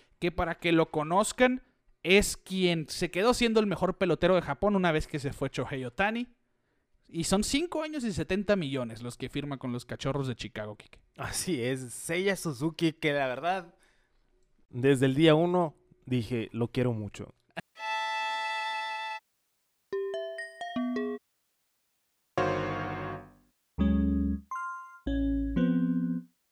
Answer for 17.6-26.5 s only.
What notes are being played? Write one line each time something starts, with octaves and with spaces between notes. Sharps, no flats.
E5 A5
G4
E5
A#6
F5
B3
G#4
G1 D#3 F#4 C5 C#5 F5
D2 F#3 G#3 C#4
C6 F6
A1 C#4
F3 B3 C4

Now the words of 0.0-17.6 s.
que para que lo conozcan es quien se quedó siendo el mejor pelotero de Japón una vez que se fue Shohei Otani. Y son 5 años y 70 millones los que firma con los cachorros de Chicago, Kike. Así es, Seiya Suzuki, que la verdad, desde el día uno dije, lo quiero mucho.